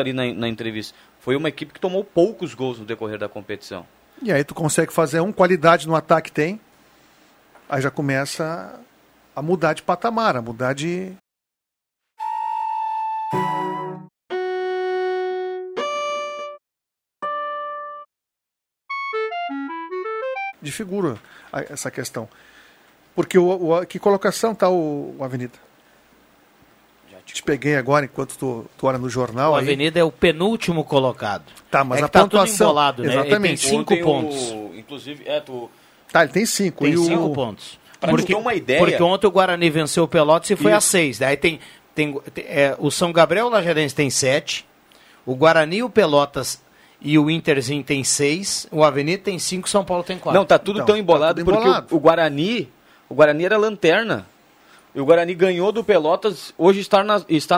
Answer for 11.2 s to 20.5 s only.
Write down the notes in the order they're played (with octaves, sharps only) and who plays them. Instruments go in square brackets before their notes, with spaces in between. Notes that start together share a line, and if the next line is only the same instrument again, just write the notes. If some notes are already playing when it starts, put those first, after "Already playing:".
[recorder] A5 [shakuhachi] A#5
[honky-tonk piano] D#3 F#3 F#4 [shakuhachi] B5
[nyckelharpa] F#4
D5
[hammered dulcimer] D5
[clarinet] C#6
A4
F5
C#4
E4
F#4
A4
C5
G5